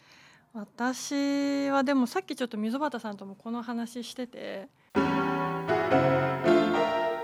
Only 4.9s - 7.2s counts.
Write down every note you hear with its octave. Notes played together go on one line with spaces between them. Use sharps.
E2 G3 C#4
A#2 E4 F#4 G#4
F#2 C#3 C4 E4 F#5
F3 A3 D4 F4
A#4 E5 G5 A#5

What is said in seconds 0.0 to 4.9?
私はでもさっきちょっと溝端さんともこの話してて、